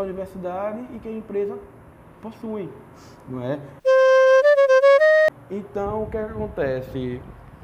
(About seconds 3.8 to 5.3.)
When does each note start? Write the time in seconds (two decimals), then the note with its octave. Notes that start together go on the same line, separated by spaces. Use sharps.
3.85 C5
4.43 D5
4.56 C#5
4.68 C5
4.82 C#5
4.99 D#5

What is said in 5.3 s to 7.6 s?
Então o que, é que acontece?